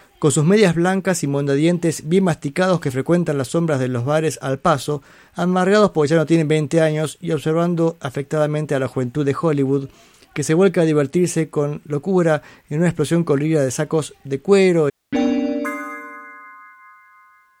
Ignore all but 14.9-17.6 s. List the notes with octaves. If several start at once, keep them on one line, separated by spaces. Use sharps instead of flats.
B3 C#4 D4 A#4 D5 G5
C6 D#6 F#6 G#6 C7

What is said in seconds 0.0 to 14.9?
con sus medias blancas y mondadientes bien masticados que frecuentan las sombras de los bares al paso, amargados porque ya no tienen 20 años y observando afectadamente a la juventud de Hollywood, que se vuelca a divertirse con locura en una explosión colorida de sacos de cuero